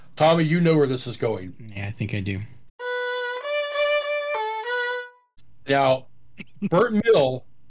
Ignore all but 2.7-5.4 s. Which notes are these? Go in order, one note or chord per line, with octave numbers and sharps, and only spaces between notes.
B4
D5
D5
D5
A4
B4